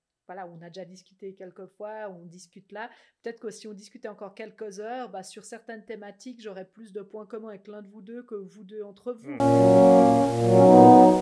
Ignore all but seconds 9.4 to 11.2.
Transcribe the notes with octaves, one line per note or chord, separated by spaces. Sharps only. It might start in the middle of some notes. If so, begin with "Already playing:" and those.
Already playing: A#2 C#4
F#3
A#3
A#2
A#2
F#3
C#4
A#2 B3 D#4
F#3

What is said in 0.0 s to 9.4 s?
voilà, on a déjà discuté quelques fois, on discute là. Peut-être que si on discutait encore quelques heures, bah, sur certaines thématiques, j'aurais plus de points communs avec l'un de vous deux que vous deux entre vous, hmm.